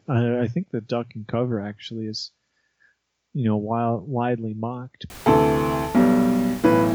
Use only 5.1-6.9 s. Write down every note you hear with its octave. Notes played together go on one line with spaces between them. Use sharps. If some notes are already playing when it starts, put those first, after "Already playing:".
D2 C3 E3 A4
B1 B2 G3
B1 A2 E3 B4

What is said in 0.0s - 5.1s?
I, I think the duck and cover actually is, you know, wild, widely mocked.